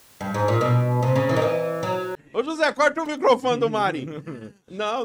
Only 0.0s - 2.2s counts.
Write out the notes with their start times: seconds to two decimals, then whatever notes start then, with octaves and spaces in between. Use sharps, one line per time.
0.21 G2
0.34 G#2
0.48 A#2
0.61 B2
1.03 C3
1.16 C#3
1.29 E3
1.36 D#3
1.42 E3
1.83 F#3